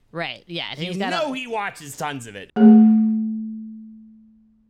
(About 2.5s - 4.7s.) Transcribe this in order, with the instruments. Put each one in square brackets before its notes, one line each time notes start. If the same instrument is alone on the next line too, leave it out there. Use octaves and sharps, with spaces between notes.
[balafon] A3 G#4